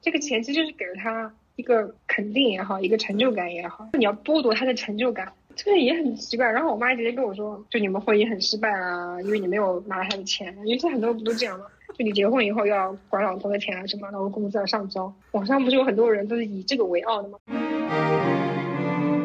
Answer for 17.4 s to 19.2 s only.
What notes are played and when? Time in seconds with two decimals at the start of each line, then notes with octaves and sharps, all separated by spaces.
17.50 A#3 C#4 D#4
17.87 D#3 D#4 G4 A#4 D#5 F5
18.18 C#3 F#3 C#4 F4
18.71 D3 F3 B3 D4